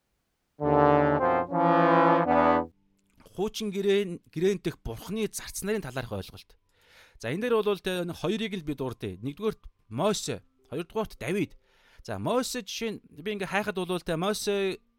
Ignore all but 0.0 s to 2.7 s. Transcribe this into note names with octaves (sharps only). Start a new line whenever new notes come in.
D#2 D3
B1 F#2 F3 F#3 C4 C5
E3 F3 C#4
E2 B3 D4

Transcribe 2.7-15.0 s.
хуучин гэрээ гэрээнд дэх бурхны зарц нарын талаарх ойлголт. За энэ дээр бол те хоёрыг л би дурдъя. Нэгдүгээр Мосе, хоёрдугаарт Давид. За Мосе жишээ нь би ингээ хайхад бол те Мосе